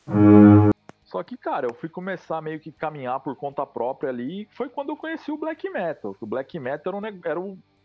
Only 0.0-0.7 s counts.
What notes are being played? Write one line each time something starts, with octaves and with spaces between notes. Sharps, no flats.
G#2